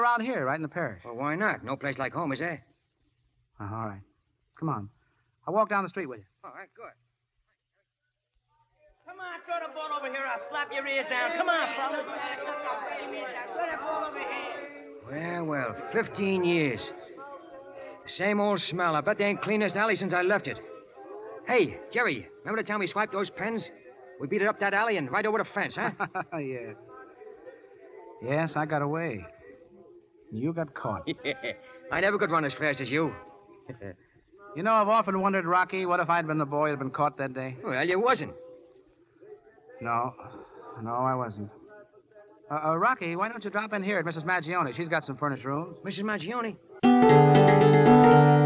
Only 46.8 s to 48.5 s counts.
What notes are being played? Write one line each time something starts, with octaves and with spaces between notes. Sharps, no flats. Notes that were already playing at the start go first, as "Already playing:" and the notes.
B3 G4
A4
D3 G#4
G3 A4
G#4
D3 A4
G#4
B3 A4
A#4
D3